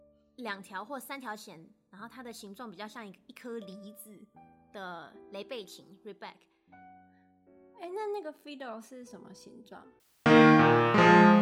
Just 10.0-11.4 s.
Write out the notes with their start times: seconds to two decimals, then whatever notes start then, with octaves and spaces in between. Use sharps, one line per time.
10.26 D#3 A#3
10.59 A#2
10.94 F3 G#3